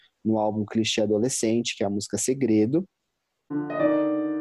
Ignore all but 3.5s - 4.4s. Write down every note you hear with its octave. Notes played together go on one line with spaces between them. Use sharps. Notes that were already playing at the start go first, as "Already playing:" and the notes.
Already playing: D3 F3
D#5
D#3 D5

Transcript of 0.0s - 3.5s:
no álbum Clichê Adolescente, que é a música Segredo.